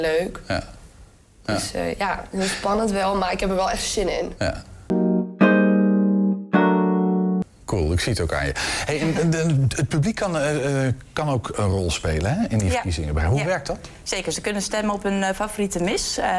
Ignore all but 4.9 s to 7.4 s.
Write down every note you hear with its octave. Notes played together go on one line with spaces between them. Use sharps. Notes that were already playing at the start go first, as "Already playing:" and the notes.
Already playing: F#3 A#3 D#4 G4
G3 A#3 D#4 G#4 C5
F#3 A3 D4 F#4 A#4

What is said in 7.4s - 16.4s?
Cool, ik zie het ook aan je. Hey, en, de- het publiek kan, eh, eh, kan ook een rol spelen hè, in die Ja. verkiezingen. Hoe Ja. werkt dat? Zeker, ze kunnen stemmen op een eh, favoriete mis.